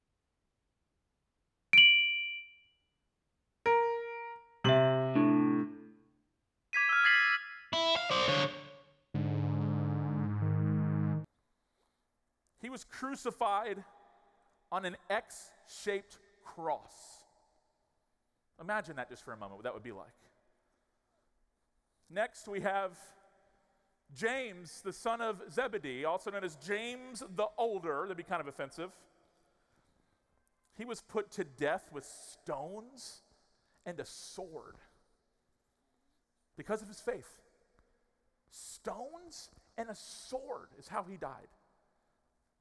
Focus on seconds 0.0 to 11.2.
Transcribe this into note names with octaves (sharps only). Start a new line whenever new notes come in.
D7 F#7
A#4
C3 G4 E5 F#7
A2 D4
D6 G#6 B6 D#7
E6 F6
D#6 G#6 A6 B6 C7 F#7
D#6
E4
F5
C5 D5
D3 C#5
G#2 D3
D#3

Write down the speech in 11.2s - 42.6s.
He was crucified on an X shaped cross. Imagine that just for a moment, what that would be like. Next, we have James, the son of Zebedee, also known as James the Older, that'd be kind of offensive. He was put to death with stones and a sword because of his faith. Stones and a sword is how he died.